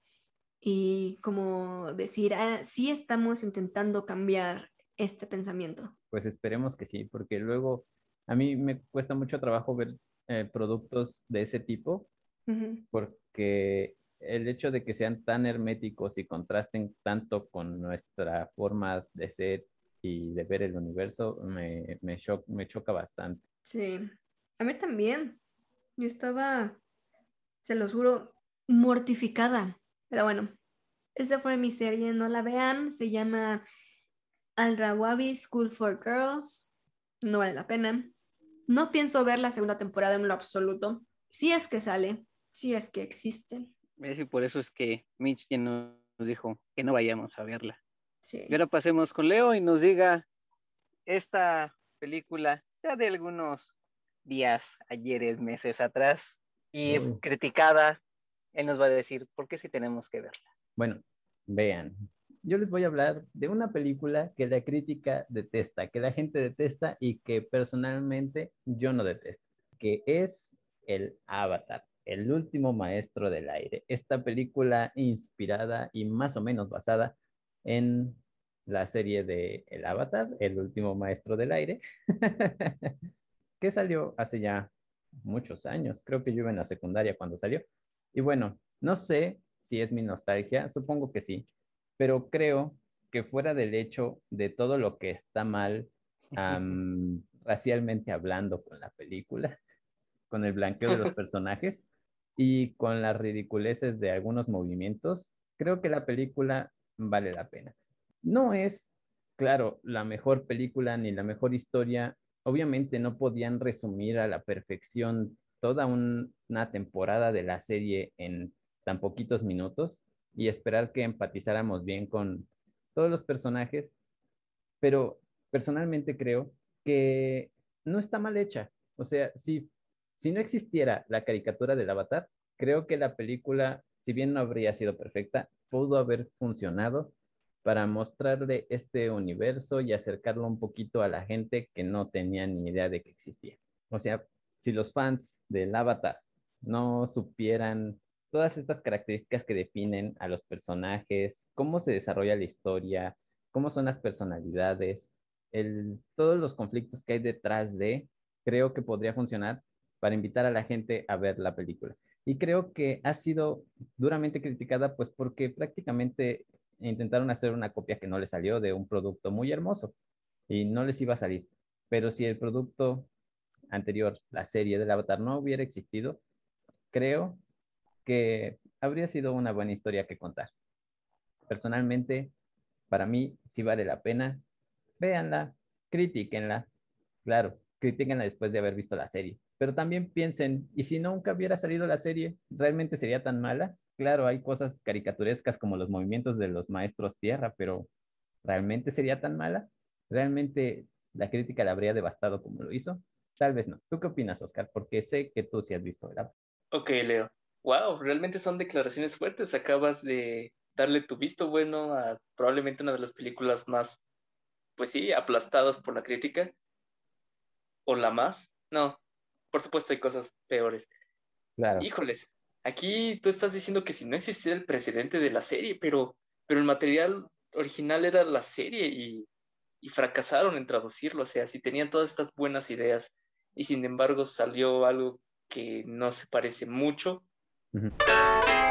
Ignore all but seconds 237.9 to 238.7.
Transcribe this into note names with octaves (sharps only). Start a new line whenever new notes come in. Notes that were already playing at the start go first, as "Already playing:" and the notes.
D5
A3 C#4 F#4 A4 C#5
B4
C4 E4 G#4 C5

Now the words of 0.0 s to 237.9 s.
y como decir, ah, sí estamos intentando cambiar este pensamiento. Pues esperemos que sí, porque luego a mí me cuesta mucho trabajo ver eh, productos de ese tipo, porque el hecho de que sean tan herméticos y contrasten tanto con nuestra forma de ser y de ver el universo me, me, me choca bastante. Sí, a mí también. Yo estaba se los juro, mortificada. Pero bueno, esa fue mi serie, no la vean, se llama Al Rawabi School for Girls, no vale la pena. No pienso ver la segunda temporada en lo absoluto, si es que sale, si es que existe. Y por eso es que Mitch ya nos dijo que no vayamos a verla. Sí. Y ahora pasemos con Leo y nos diga esta película ya de algunos días, ayeres, meses atrás, y criticada, él nos va a decir por qué sí tenemos que verla. Bueno, vean, yo les voy a hablar de una película que la crítica detesta, que la gente detesta y que personalmente yo no detesto, que es el Avatar, el último maestro del aire. Esta película inspirada y más o menos basada en la serie de El Avatar, el último maestro del aire, que salió hace ya muchos años. Creo que yo iba en la secundaria cuando salió. Y bueno, no sé si es mi nostalgia, supongo que sí, pero creo que fuera del hecho de todo lo que está mal racialmente hablando con la película, con el blanqueo de los personajes y con las ridiculeces de algunos movimientos, creo que la película vale la pena. No es, claro, la mejor película ni la mejor historia obviamente no podían resumir a la perfección toda una temporada de la serie en tan poquitos minutos y esperar que empatizáramos bien con todos los personajes, pero personalmente creo que no está mal hecha. O sea, si, si no existiera la caricatura del avatar, creo que la película, si bien no habría sido perfecta, pudo haber funcionado para mostrarle este universo y acercarlo un poquito a la gente que no tenía ni idea de que existía. O sea, si los fans del Avatar no supieran todas estas características que definen a los personajes, cómo se desarrolla la historia, cómo son las personalidades, todos los conflictos que hay detrás de, creo que podría funcionar para invitar a la gente a ver la película. Y creo que ha sido duramente criticada, pues porque prácticamente intentaron hacer una copia que no les salió de un producto muy hermoso y no les iba a salir. Pero si el producto anterior, la serie del Avatar, no hubiera existido, creo que habría sido una buena historia que contar. Personalmente, para mí, sí vale la pena. Véanla, critíquenla, claro, critíquenla después de haber visto la serie, pero también piensen, ¿y si nunca hubiera salido la serie, realmente sería tan mala? Claro, hay cosas caricaturescas como los movimientos de los maestros tierra, pero ¿realmente sería tan mala? ¿Realmente la crítica la habría devastado como lo hizo? Tal vez no. ¿Tú qué opinas, Oscar? Porque sé que tú sí has visto, ¿verdad? Ok, Leo. Wow, realmente son declaraciones fuertes. Acabas de darle tu visto bueno a probablemente una de las películas más, pues sí, aplastadas por la crítica. ¿O la más? No, por supuesto hay cosas peores. Claro. Híjoles, aquí tú estás diciendo que si no existiera el precedente de la serie, pero, pero el material original era la serie y, y fracasaron en traducirlo. O sea, si tenían todas estas buenas ideas y sin embargo salió algo que no se parece mucho,